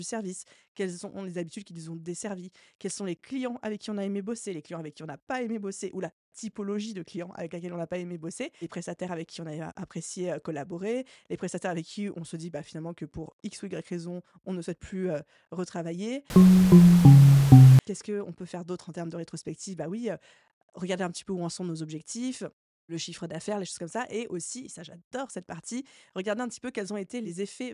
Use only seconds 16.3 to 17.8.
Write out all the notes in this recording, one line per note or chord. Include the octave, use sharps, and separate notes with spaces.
F#3
F3
C#3
C3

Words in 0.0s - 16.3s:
service, quelles sont les habitudes qui nous ont desservi, quels sont les clients avec qui on a aimé bosser, les clients avec qui on n'a pas aimé bosser, ou la typologie de clients avec laquelle on n'a pas aimé bosser, les prestataires avec qui on a apprécié euh, collaborer, les prestataires avec qui on se dit bah, finalement que pour X ou Y raison, on ne souhaite plus euh, retravailler.